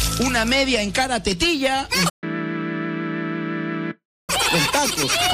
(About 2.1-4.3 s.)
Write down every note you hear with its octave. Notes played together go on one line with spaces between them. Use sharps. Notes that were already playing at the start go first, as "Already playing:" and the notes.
E3 G3 A3 D4 E4